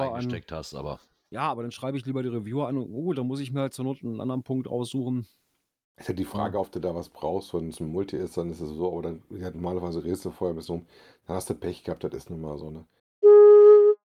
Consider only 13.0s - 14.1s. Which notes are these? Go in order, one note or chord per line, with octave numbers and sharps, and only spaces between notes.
G#4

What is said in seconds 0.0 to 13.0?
an. reingesteckt hast, aber Ja, aber dann schreibe ich lieber die Reviewer an und oh, da muss ich mir halt zur Not einen anderen Punkt aussuchen. Ist ja die Frage, ob du da was brauchst, wenn es ein Multi ist, dann ist es so, aber dann ja, normalerweise redest du vorher ein bisschen um, dann hast du Pech gehabt, das ist nun mal so, ne?